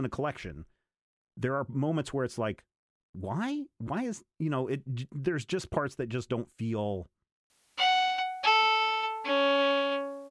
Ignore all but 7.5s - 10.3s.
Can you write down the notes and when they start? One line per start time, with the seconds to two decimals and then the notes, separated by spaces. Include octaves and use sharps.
7.78 F#5
8.43 A4
9.24 C#4